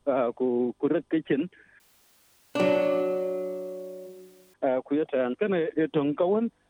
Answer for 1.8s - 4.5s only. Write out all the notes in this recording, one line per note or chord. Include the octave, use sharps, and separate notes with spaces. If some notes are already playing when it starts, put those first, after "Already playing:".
F#3 D4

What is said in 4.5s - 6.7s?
ku ya tan kana e tong ka won